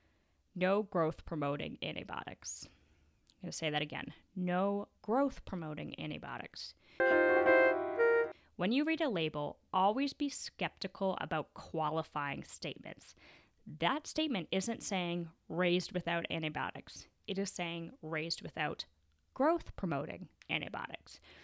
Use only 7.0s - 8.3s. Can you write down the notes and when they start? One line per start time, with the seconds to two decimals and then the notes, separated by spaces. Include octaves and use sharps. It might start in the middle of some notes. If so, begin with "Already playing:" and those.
Already playing: F4 G4 C5
7.11 D#4 F4
7.29 F#4
7.36 G4
7.45 E4 F#4 C5
7.99 A#4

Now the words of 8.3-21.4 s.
When you read a label, always be skeptical about qualifying statements. That statement isn't saying raised without antibiotics, it is saying raised without growth promoting antibiotics.